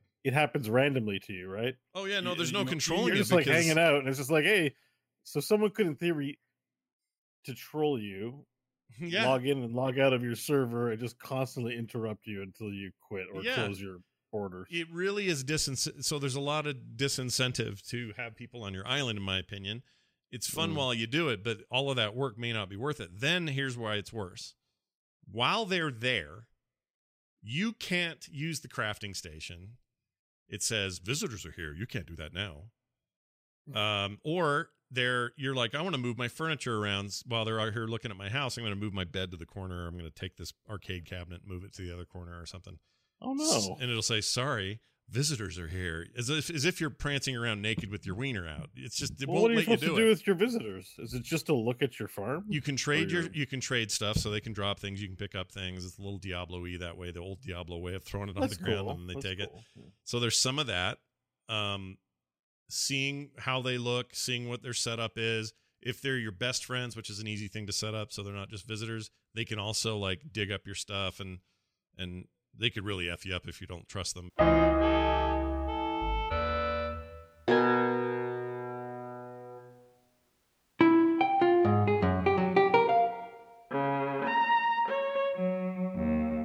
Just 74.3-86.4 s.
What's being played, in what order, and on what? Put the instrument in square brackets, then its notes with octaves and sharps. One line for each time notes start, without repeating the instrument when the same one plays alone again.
[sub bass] C#2 [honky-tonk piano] E3 D#5 [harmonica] C4 D#4 F4
[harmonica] G4 A4 G#5
A4
[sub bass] G#1
[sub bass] D#2 [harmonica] B4 D5 E6
[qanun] B2 A#4 G#5
[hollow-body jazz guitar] E4
G5
F4
G#2
G#4
F#2
G4
F#3
G4
A#4
F5
[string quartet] C#3
A#5
C#5
F#3
D#2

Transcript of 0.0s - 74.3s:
It happens randomly to you, right? oh yeah, no, You- there's no you- controlling You're it just like because- hanging out, and it's just like, hey, so someone could, in theory, to troll you, Yeah, log in and log out of your server, and just constantly interrupt you until you quit or Yeah. close your borders. it really is disin. So there's a lot of disincentive to have people on your island, in my opinion. It's fun Mm. while you do it, but all of that work may not be worth it. Then here's why it's worse. While they're there, you can't use the crafting station. It says visitors are here. You can't do that now. Um, or they're you're like, I want to move my furniture around while they're out here looking at my house. I'm going to move my bed to the corner. I'm going to take this arcade cabinet, move it to the other corner or something. oh no! And it'll say, "Sorry, visitors are here," as if as if you're prancing around naked with your wiener out. It's just it Well, what are you let you supposed do to it. do with your visitors? Is it just to look at your farm? you can trade your your- you can trade stuff, so they can drop things. You can pick up things. It's a little Diablo-y that way, the old Diablo way of throwing it on That's the ground cool. and they That's take it. Yeah. So there's some of that. Um, seeing how they look, seeing what their setup is. If they're your best friends, which is an easy thing to set up, so they're not just visitors, they can also like dig up your stuff and and they could really f you up if you don't trust them.